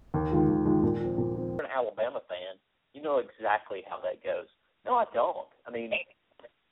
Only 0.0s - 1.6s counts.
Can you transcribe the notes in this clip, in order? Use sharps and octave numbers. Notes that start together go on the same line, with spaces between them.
D#2
D#3 G#3 F4
D#2
D#3 G#3 F4
A#2
F3 C4
A#2
F3 C4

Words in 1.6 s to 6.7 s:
an Alabama fan. You know exactly how that goes." No, I don't. I mean,